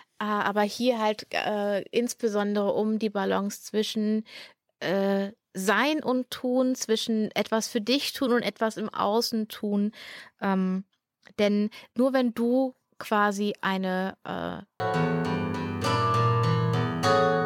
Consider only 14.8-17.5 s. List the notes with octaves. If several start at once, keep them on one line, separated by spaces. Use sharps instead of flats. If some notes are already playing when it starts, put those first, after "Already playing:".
Already playing: A2 F3 E4 F#4
E2
G2
G2
A#2 D4 E4
A#2
E3
E2
A2 F#4 G#4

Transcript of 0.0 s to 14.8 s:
äh, aber hier halt äh, insbesondere um die Balance zwischen äh, sein und Tun, zwischen etwas für dich tun und etwas im Außen tun. Ähm, denn nur wenn du quasi eine äh,